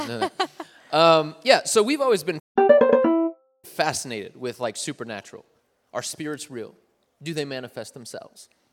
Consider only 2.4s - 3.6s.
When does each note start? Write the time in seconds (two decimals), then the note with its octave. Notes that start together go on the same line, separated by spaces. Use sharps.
2.58 G4
2.69 D5
2.81 C5
2.93 C5
3.04 E4